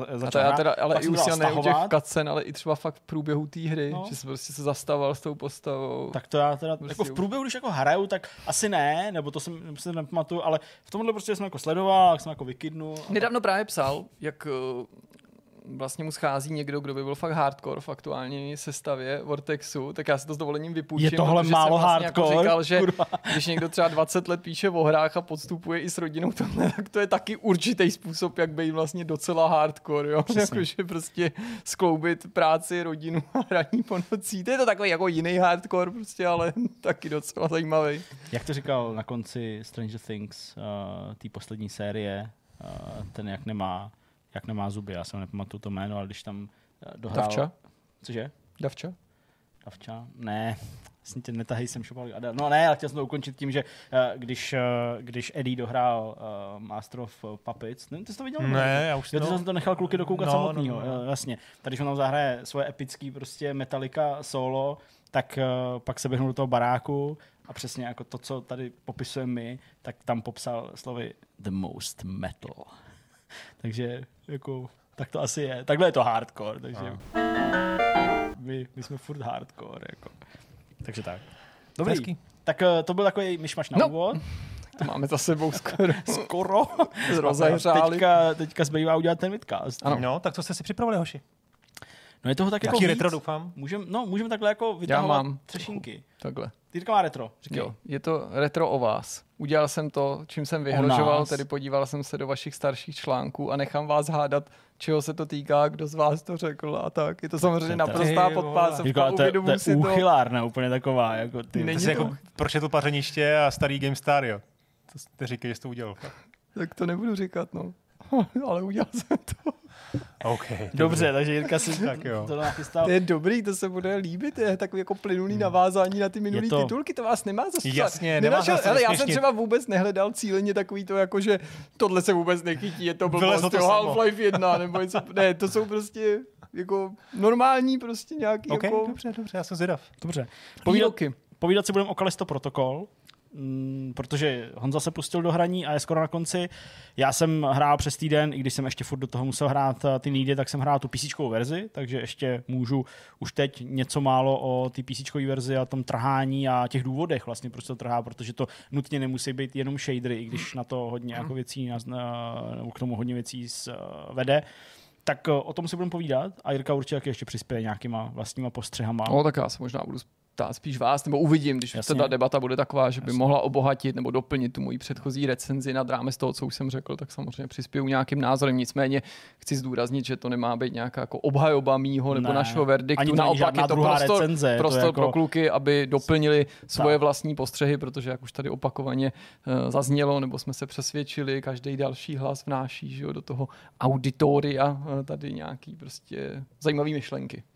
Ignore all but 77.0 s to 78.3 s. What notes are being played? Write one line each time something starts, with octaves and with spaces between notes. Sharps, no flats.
A3 A#3 E4 A#6
B1 C3 A#3 A6
F#3 F#6 G6 A6
A#3 D5 F5
B1 E3 G5 G#5
A3 D#4 G4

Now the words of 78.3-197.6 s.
my, my jsme furt hardcore. Jako. Takže tak. Dobrý. Hezký. Tak uh, to byl takový myšmaš na No. úvod. To máme za sebou skoro. Skoro. Rozehřáli. Teďka, teďka zbývá udělat ten vidcast. Ano. No, tak co jste si připravili, hoši? No je toho tak jako Jaký víc. retro, doufám? Můžeme no, můžeme takhle jako vytahovat mám třešinky. Takhle. Ty teďka má retro, říkej. Jo, je to retro o vás. Udělal jsem to, čím jsem vyhrožoval, tedy podíval jsem se do vašich starších článků a nechám vás hádat, čeho se to týká, kdo z vás to řekl a tak. Je to samozřejmě naprostá podpásovka, Říká, to, je- to uvědomuji je si to. úplně taková. Jako ty. Není jsi to- jako pročetl pařeniště a starý GameStar, jo? To jste říkali, že jsi to udělal. Tak to nebudu říkat, no. Ale udělal jsem to. OK. Dobře, takže Jirka si Tak jo. to nachystal. To je dobrý, to se bude líbit, je takový jako plynulý navázání na ty minulý Je to- titulky, to vás nemá zase. Jasně, nemá Nenašel, zase ale já jsem třeba vůbec nehledal cíleně takový to, jako že tohle se vůbec nechytí, je to blbost. Half-Life 1, nebo něco, ne, to jsou prostě jako normální prostě nějaký OK, jako dobře, dobře, já jsem zvědav. Dobře. Povídat, povídat si budeme o Kalisto protokol, mm, protože Honza se pustil do hraní a je skoro na konci. Já jsem hrál přes týden, i když jsem ještě furt do toho musel hrát eh, ty nejde, tak jsem hrál tu PC verzi, takže ještě můžu už teď něco málo o ty PC verzi a tom trhání a těch důvodech vlastně, proč to trhá, protože to nutně nemusí být jenom shadery, i když na to hodně jako věcí, nebo k tomu hodně věcí eh, vede. Tak eh, o tom si budeme povídat a Jirka určitě ještě přispěje nějakýma vlastníma postřehama. No, tak já se možná budu ptát spíš vás, nebo uvidím, když Jasně. ta debata bude taková, že by Jasně. mohla obohatit nebo doplnit tu moji předchozí recenzi nad rámec toho, co už jsem řekl, tak samozřejmě přispěju nějakým názorem. Nicméně chci zdůraznit, že to nemá být nějaká jako obhajoba mýho nebo Ne. našeho verdiktu. Ani to Naopak je to druhá prostor, recenze, to je prostor jako- pro kluky, aby doplnili svoje Tak. vlastní postřehy, protože jak už tady opakovaně uh, zaznělo, nebo jsme se přesvědčili, každý další hlas vnáší že jo, do toho auditoria uh, tady nějaký prostě zajímavý myšlenky.